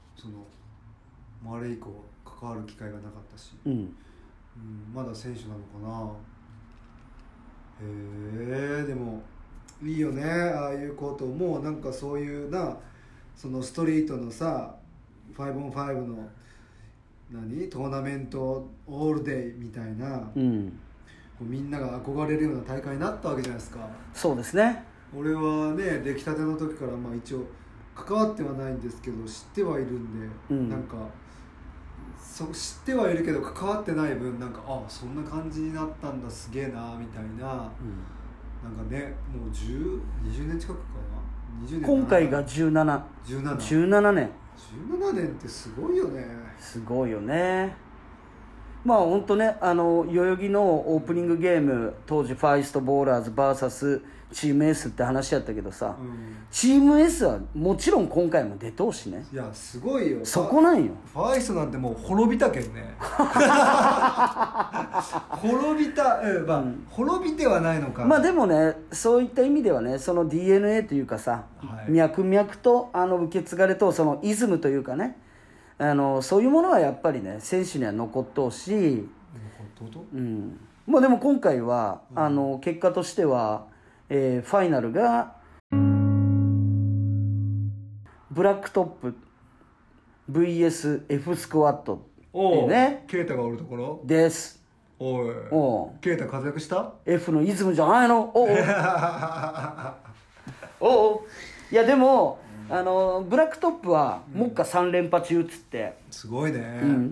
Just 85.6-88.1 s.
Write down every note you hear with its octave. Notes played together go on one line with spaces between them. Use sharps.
G#2 C#4